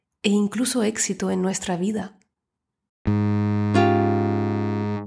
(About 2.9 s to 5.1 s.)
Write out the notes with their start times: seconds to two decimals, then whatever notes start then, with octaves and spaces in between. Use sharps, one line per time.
3.07 G#2
3.74 C#4 F4 G4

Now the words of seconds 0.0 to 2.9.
e incluso éxito en nuestra vida.